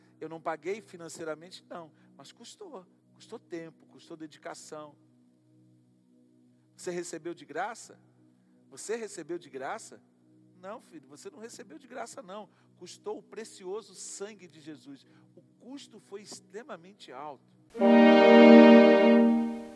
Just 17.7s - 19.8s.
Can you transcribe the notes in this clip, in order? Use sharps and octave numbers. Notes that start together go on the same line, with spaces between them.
G3 A#3 D#4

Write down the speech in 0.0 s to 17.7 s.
eu não paguei financeiramente, não, mas custou, custou tempo, custou dedicação. Você recebeu de graça? Você recebeu de graça? Não, filho, você não recebeu de graça, não. Custou o precioso sangue de Jesus. O custo foi extremamente alto.